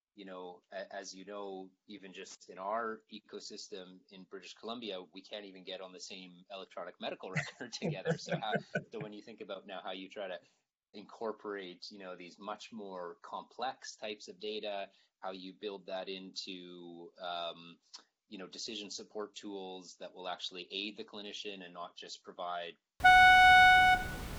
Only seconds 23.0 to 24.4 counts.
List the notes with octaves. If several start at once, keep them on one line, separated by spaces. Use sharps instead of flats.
F#5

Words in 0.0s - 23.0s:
you know, as you know, even just in our ecosystem in British Columbia, we can't even get on the same electronic medical record together. so, how, so when you think about now how you try to incorporate, you know, these much more complex types of data, how you build that into, um, you know, decision support tools that will actually aid the clinician and not just provide